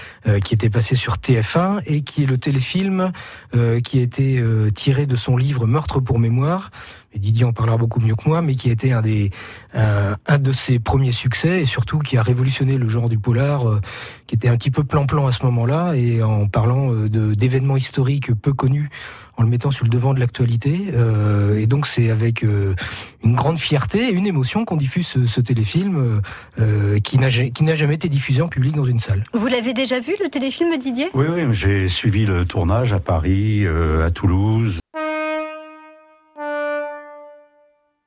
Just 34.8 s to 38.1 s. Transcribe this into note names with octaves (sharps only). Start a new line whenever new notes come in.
D#4
D4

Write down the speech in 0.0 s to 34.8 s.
euh, qui était passé sur TF1 et qui est le téléfilm euh, qui a été euh, tiré de son livre Meurtre pour mémoire. Et Didier en parlera beaucoup mieux que moi, mais qui a été un des un, un de ses premiers succès et surtout qui a révolutionné le genre du polar, euh, qui était un petit peu plan-plan à ce moment-là et en parlant euh, d'événements historiques peu connus en le mettant sur le devant de l'actualité. Euh, et donc c'est avec euh, une grande fierté et une émotion qu'on diffuse ce, ce téléfilm euh, euh, qui n'a jamais été diffusé en public dans une salle. Vous l'avez déjà vu le téléfilm, Didier? Oui, oui, j'ai suivi le tournage à Paris, euh, à Toulouse.